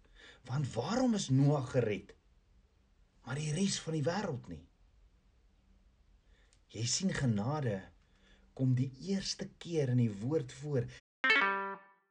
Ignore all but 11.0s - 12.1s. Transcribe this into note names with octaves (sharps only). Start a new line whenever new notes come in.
C4
A4
C#4
G3